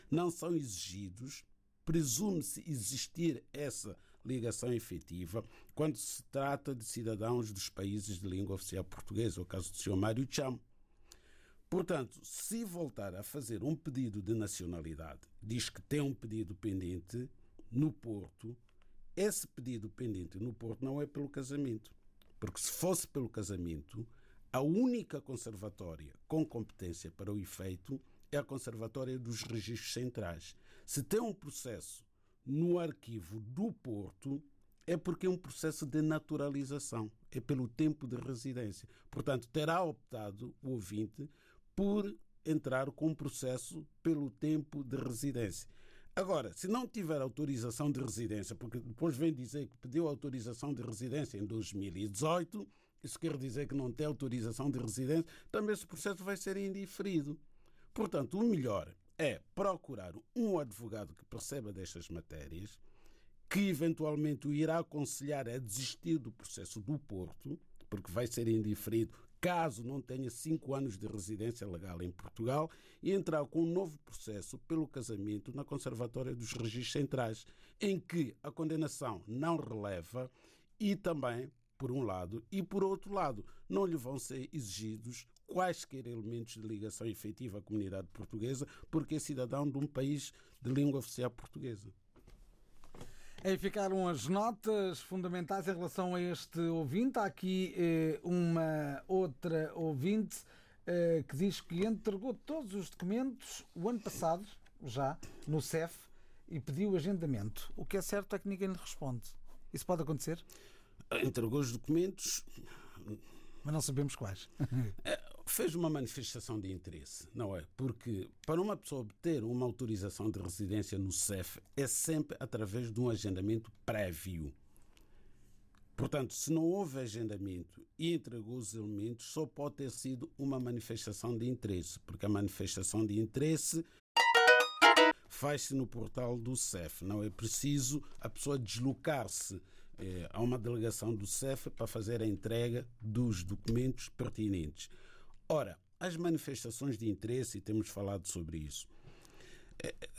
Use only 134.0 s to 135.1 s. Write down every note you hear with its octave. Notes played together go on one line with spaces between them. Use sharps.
A#5 B5
A#4 F#5
B4 D#5 F#5
D#6
E4 F4 G#4 A#4
D#4 E4 B4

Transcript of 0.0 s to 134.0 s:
não são exigidos. Presume-se existir essa ligação efetiva quando se trata de cidadãos dos países de língua oficial portuguesa, o caso do Sr. Mário Cham. Portanto, se voltar a fazer um pedido de nacionalidade, diz que tem um pedido pendente no Porto, esse pedido pendente no Porto não é pelo casamento. Porque se fosse pelo casamento, a única conservatória com competência para o efeito é a Conservatória dos Registros Centrais. Se tem um processo no arquivo do Porto, é porque é um processo de naturalização, é pelo tempo de residência. Portanto, terá optado o ouvinte por entrar com um processo pelo tempo de residência. Agora, se não tiver autorização de residência, porque depois vem dizer que pediu autorização de residência em 2018, isso quer dizer que não tem autorização de residência, também esse processo vai ser indiferido. Portanto, o melhor é procurar um advogado que perceba destas matérias, que eventualmente o irá aconselhar a desistir do processo do Porto, porque vai ser indiferido caso não tenha cinco anos de residência legal em Portugal, e entrar com um novo processo pelo casamento na Conservatória dos Registros Centrais, em que a condenação não releva e também, por um lado, e por outro lado, não lhe vão ser exigidos quaisquer elementos de ligação efetiva à comunidade portuguesa, porque é cidadão de um país de língua oficial portuguesa. Aí ficaram as notas fundamentais em relação a este ouvinte. Há aqui eh, uma outra ouvinte eh, que diz que entregou todos os documentos o ano passado, já, no CEF, e pediu agendamento. O que é certo é que ninguém lhe responde. Isso pode acontecer? Entregou os documentos. Mas não sabemos quais. É, fez uma manifestação de interesse, não é? Porque para uma pessoa obter uma autorização de residência no CEF é sempre através de um agendamento prévio. Portanto, se não houve agendamento e entregou os elementos, só pode ter sido uma manifestação de interesse, porque a manifestação de interesse